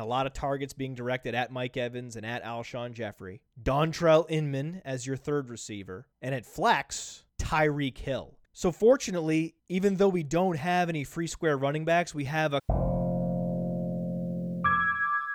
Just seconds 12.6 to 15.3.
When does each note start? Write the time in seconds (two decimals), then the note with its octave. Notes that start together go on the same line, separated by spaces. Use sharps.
12.68 F1 A#2
14.64 D6 E6 G#6